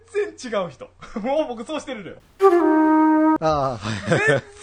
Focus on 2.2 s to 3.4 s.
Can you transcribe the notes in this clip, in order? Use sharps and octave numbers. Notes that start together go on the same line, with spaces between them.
G4
F4
D#4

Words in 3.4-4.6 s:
ああはい